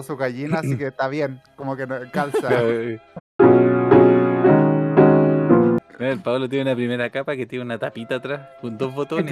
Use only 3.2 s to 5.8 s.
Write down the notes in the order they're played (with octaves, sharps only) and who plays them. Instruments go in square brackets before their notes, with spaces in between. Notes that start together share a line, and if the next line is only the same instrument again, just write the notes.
[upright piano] B2 F#3 C#4 F4 G#4
B2 F#3 C#4 F4 G#4
D#3 G#3 C#4 F#4
D#3 G#3 C#4 F#4
A#2 F3 B3 F4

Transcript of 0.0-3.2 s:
su gallina, así que está bien, como que no, calza. No, eh,